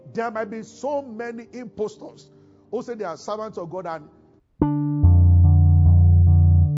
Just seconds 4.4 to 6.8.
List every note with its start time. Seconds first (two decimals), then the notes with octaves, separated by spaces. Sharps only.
4.61 D3 D4
5.03 F2
5.44 D3
5.85 F2
6.27 D3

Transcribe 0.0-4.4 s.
There might be so many impostors who say they are servants of God and